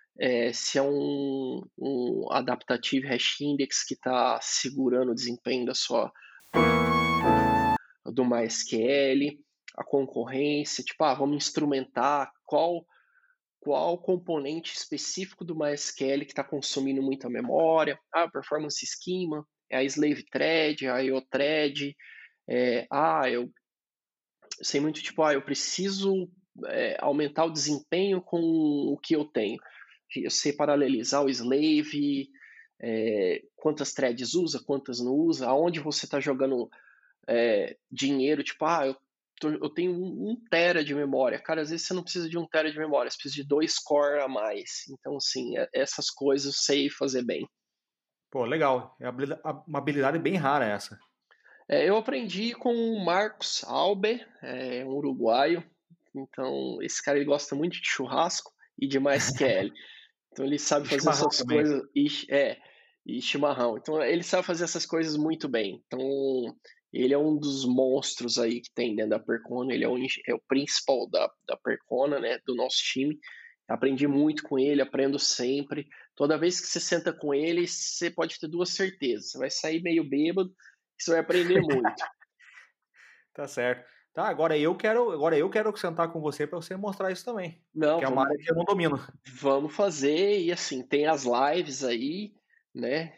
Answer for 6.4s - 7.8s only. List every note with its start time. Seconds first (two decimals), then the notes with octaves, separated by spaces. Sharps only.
6.54 E2 E3 A#3 E4 C#6
6.89 C#6
7.23 E2 C#3 E3 A3 E4 A5